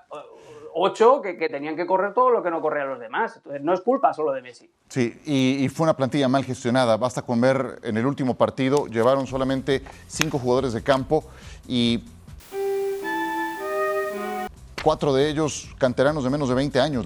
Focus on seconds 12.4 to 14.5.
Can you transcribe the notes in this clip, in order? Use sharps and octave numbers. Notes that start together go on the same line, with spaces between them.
G4
E4 A5
G4 D#5
G#3 F#4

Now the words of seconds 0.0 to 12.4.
eh, ocho que, tenían que correr todo lo que no corrían los demás. Entonces no es culpa solo de Messi. Sí, y, fue una plantilla mal gestionada. Basta con ver en el último partido, llevaron solamente cinco jugadores de campo y